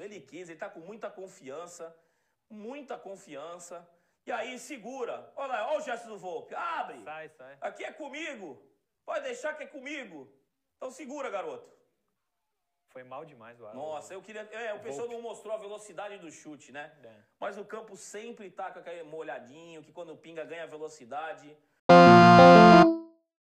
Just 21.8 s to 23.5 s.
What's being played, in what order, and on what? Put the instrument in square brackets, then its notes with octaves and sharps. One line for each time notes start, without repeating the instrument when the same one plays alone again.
[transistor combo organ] F3 [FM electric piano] C4
[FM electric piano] A#2
A#2
C4
A3
E4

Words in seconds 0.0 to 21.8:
Ele quis, ele tá com muita confiança. Muita confiança. E aí segura. Olha lá, olha o gesto do Volpe. Abre. Sai, sai. Aqui é comigo. Pode deixar que é comigo. Então segura, garoto. Foi mal demais o Nossa, eu queria. É, o pessoal não mostrou a velocidade do chute, né? É. Mas o campo sempre tá com aquele molhadinho, que quando pinga ganha velocidade.